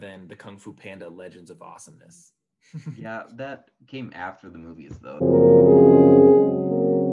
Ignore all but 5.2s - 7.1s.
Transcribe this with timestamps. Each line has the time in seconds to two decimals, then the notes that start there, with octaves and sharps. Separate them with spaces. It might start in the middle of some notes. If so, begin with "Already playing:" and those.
Already playing: F#2 C#3 F3 C4
5.29 A#3 A#4
5.64 G#3 G#4
6.34 C#3 F#3 C4
6.68 A#3 A#4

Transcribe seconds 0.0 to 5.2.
than the Kung Fu Panda: Legends of Awesomeness. Yeah. That came after the movies, though.